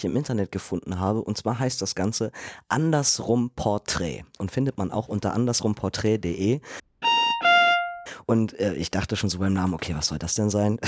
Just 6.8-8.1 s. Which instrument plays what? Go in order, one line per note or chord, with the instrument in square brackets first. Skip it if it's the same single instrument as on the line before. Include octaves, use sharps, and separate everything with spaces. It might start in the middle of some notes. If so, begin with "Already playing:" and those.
[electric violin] A#5
F5